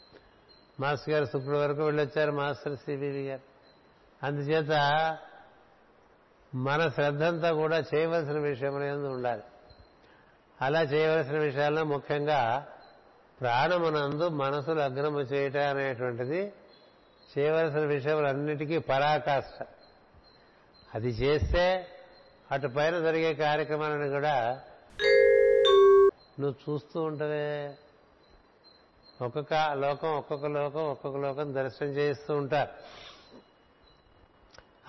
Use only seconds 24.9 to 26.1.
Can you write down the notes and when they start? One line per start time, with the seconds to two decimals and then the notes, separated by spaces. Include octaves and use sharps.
24.99 G#4 A#4 C5
25.65 G4 C#6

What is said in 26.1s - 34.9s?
నువ్వు చూస్తూ ఉంటవే ఒక్కొక్క లోకం ఒక్కొక్క లోకం ఒక్కొక్క లోకం దర్శనం చేయిస్తూ ఉంటారు.